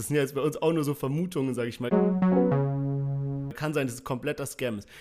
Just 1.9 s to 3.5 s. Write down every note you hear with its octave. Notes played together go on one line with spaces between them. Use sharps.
F#3 G#3
F#3
C#4
B3
C#3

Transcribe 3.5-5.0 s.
Kann sein, dass es kompletter Scam ist.